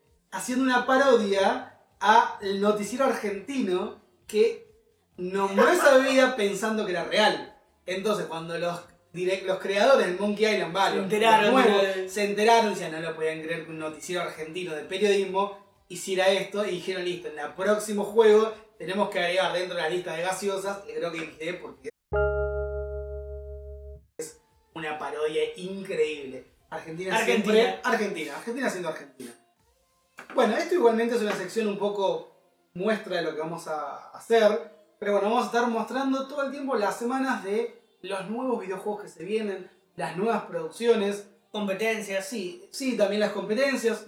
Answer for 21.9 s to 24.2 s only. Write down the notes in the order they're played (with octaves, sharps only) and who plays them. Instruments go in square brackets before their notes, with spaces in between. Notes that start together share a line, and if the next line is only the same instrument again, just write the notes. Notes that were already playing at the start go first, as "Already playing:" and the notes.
[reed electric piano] C#2 G#4 D#5 F6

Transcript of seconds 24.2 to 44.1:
es una parodia increíble. Argentina, Argentina. siempre... Argentina, Argentina siendo Argentina. Bueno, esto igualmente es una sección un poco muestra de lo que vamos a hacer, pero bueno, vamos a estar mostrando todo el tiempo las semanas de los nuevos videojuegos que se vienen, las nuevas producciones, Competencias. sí, sí, también las competencias.